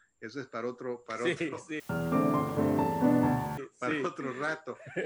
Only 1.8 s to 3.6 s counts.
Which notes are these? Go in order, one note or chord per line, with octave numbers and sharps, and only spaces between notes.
E2 F6
D3 A3 C4 D6
G1 C6
G2 D3 A3 C4
E2 A5
B2 B3 D4
D2 A5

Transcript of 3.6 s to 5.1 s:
para otro rato.